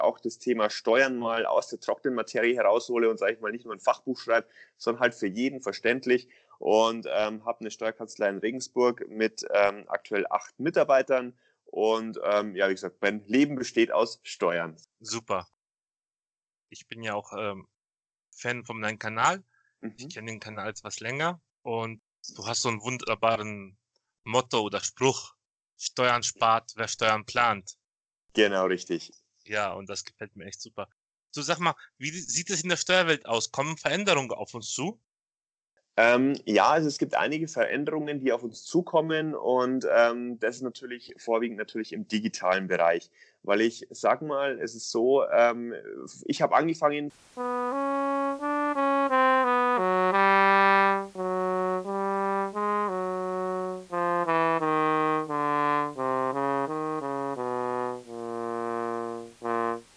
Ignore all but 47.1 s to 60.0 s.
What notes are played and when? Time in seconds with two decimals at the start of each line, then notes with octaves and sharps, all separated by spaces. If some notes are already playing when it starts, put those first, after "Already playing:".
47.37 B3
47.72 C#4
48.41 D4
48.75 C#4
49.10 C4
49.44 B3
49.78 F#3
50.13 G3
51.16 F#3
51.85 G3
52.54 G#3
52.89 F#3
53.92 F3
54.26 E3
54.60 D#3
55.29 D3
55.98 C3
56.33 C#3
56.68 D#3
57.01 C#3
57.36 B2
58.05 A#2
59.43 A#2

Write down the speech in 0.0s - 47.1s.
auch das Thema Steuern mal aus der trockenen Materie heraushole und, sage ich mal, nicht nur ein Fachbuch schreibe, sondern halt für jeden verständlich und ähm, habe eine Steuerkanzlei in Regensburg mit ähm, aktuell acht Mitarbeitern und ähm, ja, wie gesagt, mein Leben besteht aus Steuern. Super. Ich bin ja auch ähm, Fan von deinem Kanal. Mhm. Ich kenne den Kanal etwas länger und du hast so einen wunderbaren Motto oder Spruch. Steuern spart, wer Steuern plant. Genau, richtig. Ja, und das gefällt mir echt super. Du sag mal, wie sieht es in der Steuerwelt aus? Kommen Veränderungen auf uns zu? Ähm, ja, also es gibt einige Veränderungen, die auf uns zukommen und ähm, das ist natürlich vorwiegend natürlich im digitalen Bereich, weil ich sag mal, es ist so, ähm, ich habe angefangen